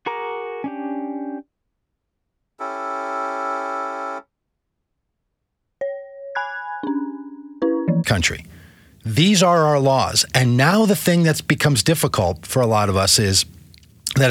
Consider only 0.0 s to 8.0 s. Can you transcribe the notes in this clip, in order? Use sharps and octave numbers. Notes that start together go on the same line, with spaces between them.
F#4 G#4 A#4 A#5 D6
C#4 D4 G4
C#4 E4 G4 A4
C#5
G#5 B5 F#6 G#6
C#4 D4
C#4 E4 B4
E3 F3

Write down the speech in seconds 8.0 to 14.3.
country. These are our laws, and now the thing that becomes difficult for a lot of us is that